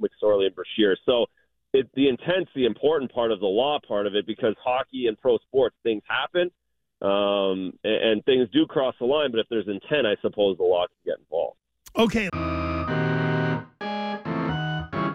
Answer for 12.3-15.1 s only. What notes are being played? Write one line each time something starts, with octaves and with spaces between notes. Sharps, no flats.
E2 C3 D#4 D6 D#6
A#2 D#3 A#3 C4 F#4 G4
G#3 G#4 D5 G#5
C#3 E3 F3 A3 A#3 C4
D#2 F#5
C#3 E3 G3 C#4 F4 G#4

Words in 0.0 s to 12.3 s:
McSorley and Brashear. So it, the intent's the important part of the law part of it because hockey and pro sports things happen um, and, and things do cross the line. But if there's intent, I suppose the law can get involved. Okay,